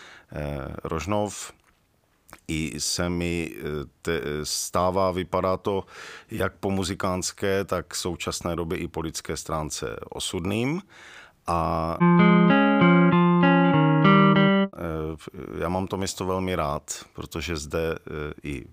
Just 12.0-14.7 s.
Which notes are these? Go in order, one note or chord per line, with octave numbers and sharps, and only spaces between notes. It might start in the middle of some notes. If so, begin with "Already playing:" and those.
Already playing: F3
G#3
C#4
F3
F3
C#4
D#3
G3
G3